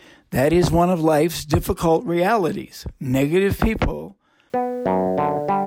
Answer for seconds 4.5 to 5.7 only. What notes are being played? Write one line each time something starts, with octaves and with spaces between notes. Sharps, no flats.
B3
F#2
D3
G3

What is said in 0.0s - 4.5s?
That is one of life's difficult realities. Negative people,